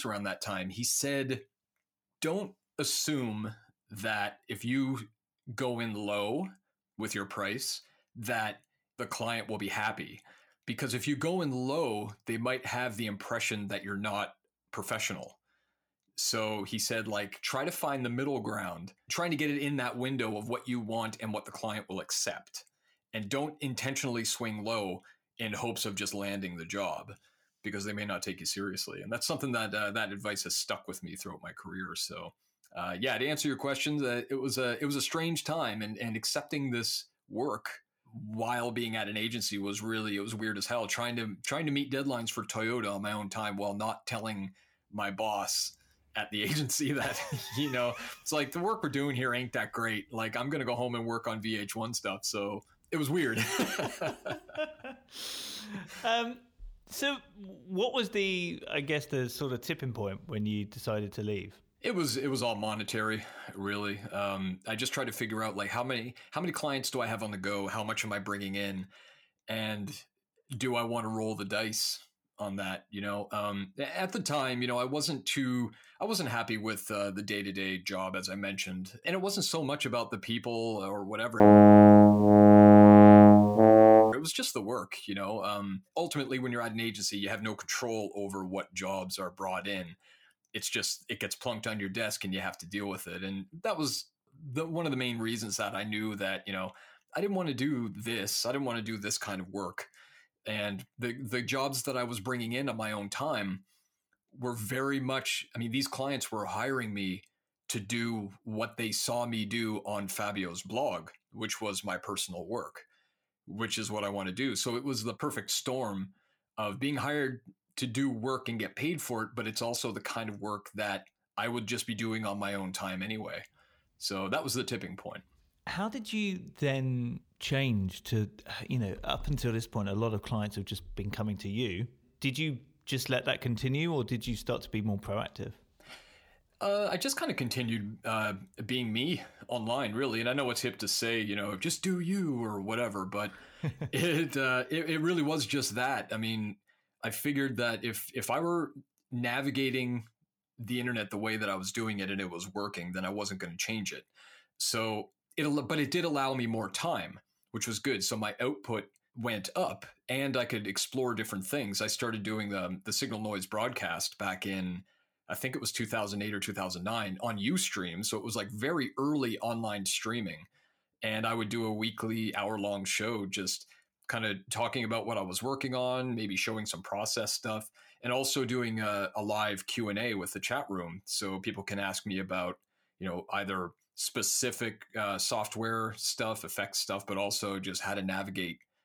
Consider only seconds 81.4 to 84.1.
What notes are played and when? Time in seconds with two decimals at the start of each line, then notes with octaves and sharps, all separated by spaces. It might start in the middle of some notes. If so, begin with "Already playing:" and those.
Already playing: G#2
82.19 G#2
83.58 A2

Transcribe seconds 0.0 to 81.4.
around that time. He said, don't assume that if you go in low with your price, that the client will be happy because if you go in low, they might have the impression that you're not professional. So he said, like, try to find the middle ground, trying to get it in that window of what you want and what the client will accept. And don't intentionally swing low in hopes of just landing the job because they may not take you seriously. And that's something that uh, that advice has stuck with me throughout my career. So, uh, yeah, to answer your questions, uh, it was a it was a strange time, and and accepting this work while being at an agency was really it was weird as hell trying to trying to meet deadlines for Toyota on my own time while not telling my boss at the agency that you know it's like the work we're doing here ain't that great like i'm gonna go home and work on vh1 stuff so it was weird um, so what was the i guess the sort of tipping point when you decided to leave it was it was all monetary, really. Um, I just tried to figure out like how many how many clients do I have on the go? How much am I bringing in? And do I want to roll the dice on that? You know, um, at the time, you know, I wasn't too I wasn't happy with uh, the day to day job as I mentioned, and it wasn't so much about the people or whatever.